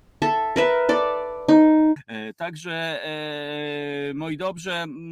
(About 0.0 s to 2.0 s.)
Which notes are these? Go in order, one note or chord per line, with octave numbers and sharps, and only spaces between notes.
A4 E5
A#4 B4 E5
A4 D5
D#4